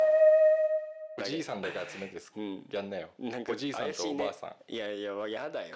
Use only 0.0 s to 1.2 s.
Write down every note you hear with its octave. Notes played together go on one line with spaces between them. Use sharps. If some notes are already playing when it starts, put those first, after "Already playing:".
Already playing: D#5